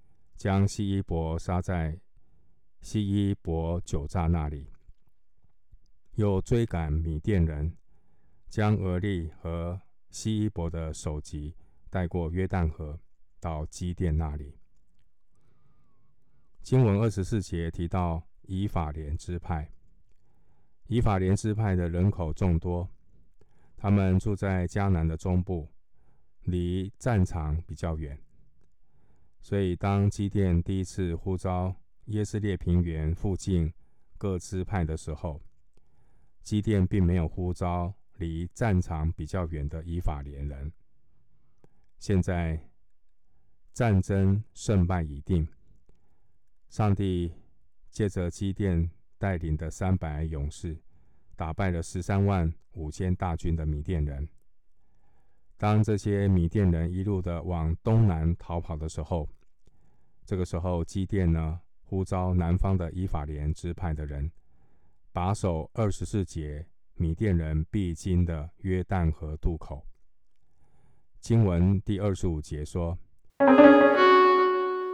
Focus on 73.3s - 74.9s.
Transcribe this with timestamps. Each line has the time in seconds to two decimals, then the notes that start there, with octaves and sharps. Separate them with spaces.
73.40 C#4
73.47 C4 G#4
73.58 D4
73.64 C#4
73.81 C#4
73.96 F#4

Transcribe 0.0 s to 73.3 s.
将希伊伯杀在希伊伯酒榨那里。又追赶米甸人，将俄利和希伊伯的首级带过约旦河，到基甸那里。经文二十四节提到以法莲支派，以法莲支派的人口众多，他们住在迦南的中部，离战场比较远，所以当基甸第一次呼召耶斯列平原附近各支派的时候，基甸并没有呼召离战场比较远的以法莲人。现在战争胜败已定，上帝借着基甸带领的三百勇士，打败了十三万五千大军的米甸人。当这些米甸人一路的往东南逃跑的时候，这个时候基甸呢，呼召南方的伊法莲支派的人。把守二十四节米甸人必经的约旦河渡口。经文第二十五节说，